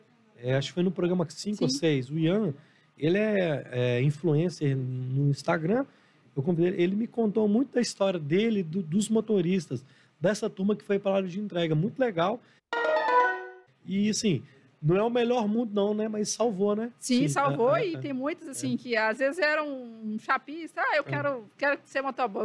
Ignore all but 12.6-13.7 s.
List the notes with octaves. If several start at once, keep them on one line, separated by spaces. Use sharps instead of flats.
A#4
D#5
A5
B4
F#4